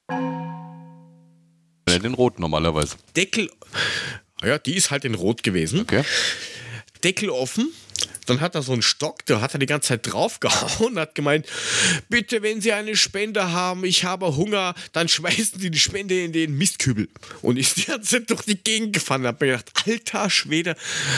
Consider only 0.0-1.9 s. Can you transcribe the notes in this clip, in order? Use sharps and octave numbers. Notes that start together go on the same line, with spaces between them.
E3 C4 F#5 A#5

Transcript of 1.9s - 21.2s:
ich. nicht den roten normalerweise. Deckel. Ja, die ist halt in rot gewesen. Okay. Deckel offen. Dann hat er so einen Stock, da hat er die ganze Zeit draufgehauen und hat gemeint, bitte, wenn Sie eine Spende haben, ich habe Hunger, dann schmeißen Sie die Spende in den Mistkübel. Und ich die ganze Zeit durch die Gegend gefahren und habe mir gedacht, alter Schwede,